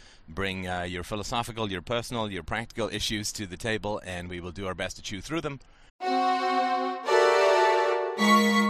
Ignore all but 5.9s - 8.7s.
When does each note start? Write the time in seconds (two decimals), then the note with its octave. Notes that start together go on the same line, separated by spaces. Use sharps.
6.04 C4 F#4
7.07 F#4 G4 A4 A#4 D5 E5
8.19 G#3 F4 A#4 C#6 B6